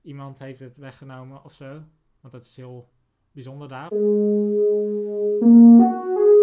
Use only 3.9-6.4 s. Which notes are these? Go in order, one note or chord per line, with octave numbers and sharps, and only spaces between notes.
G#3
A#3
F#4
G#4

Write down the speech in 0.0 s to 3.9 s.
Iemand heeft het weggenomen of zo. Want dat is heel bijzonder daar.